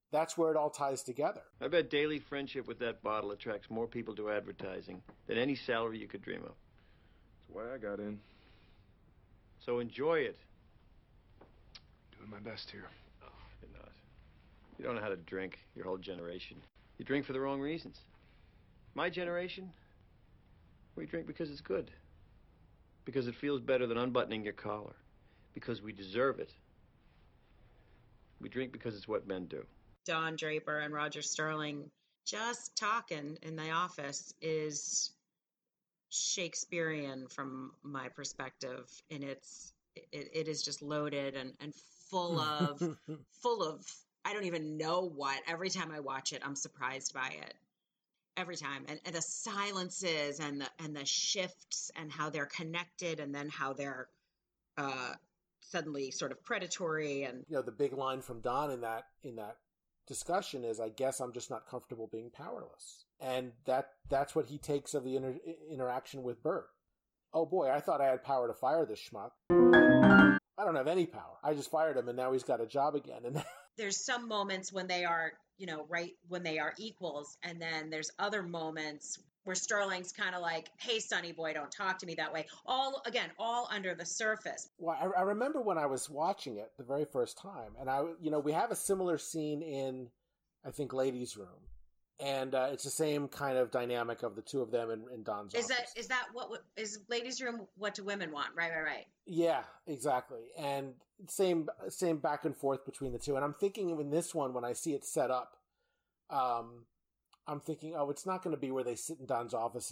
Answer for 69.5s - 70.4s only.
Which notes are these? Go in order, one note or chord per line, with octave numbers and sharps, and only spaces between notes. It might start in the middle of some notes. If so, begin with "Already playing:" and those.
Already playing: F3
B3
D#4 G#6
C3
G3 G6
F6
D4 G6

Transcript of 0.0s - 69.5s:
that's where it all ties together. I bet daily friendship with that bottle attracts more people to advertising than any salary you could dream of. That's why I got in. So enjoy it. Doing my best here. Oh, you're not. You don't know how to drink, your whole generation. You drink for the wrong reasons. My generation, We drink because it's good. Because it feels better than unbuttoning your collar. Because we deserve it. We drink because it's what men do. Don Draper and Roger Sterling just talking in the office is Shakespearean from my perspective, and it's it, it is just loaded and and full of full of I don't even know what. Every time I watch it, I'm surprised by it. Every time, and, and the silences and the and the shifts and how they're connected, and then how they're uh, suddenly sort of predatory and you know the big line from Don in that in that discussion is I guess I'm just not comfortable being powerless. And that that's what he takes of the inter- interaction with Bert. Oh boy, I thought I had power to fire this schmuck.